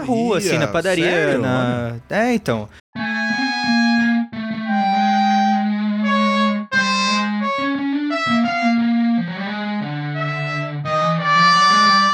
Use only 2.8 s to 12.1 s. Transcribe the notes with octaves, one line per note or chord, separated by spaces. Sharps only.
A3 G#5
B3
C4
B3
A#3
A#3
A3
A3
G#3 G5
G3
G#3
C#5
G3 C5
G#3
C#5
C#4
C#4
D4
E5
A#3
B3 F5
A#3
A#3
F3
F#3
G3
G#3
D3
E5
D#3 D#5
E3
D#3 D5
F3
F#3
G#3
G3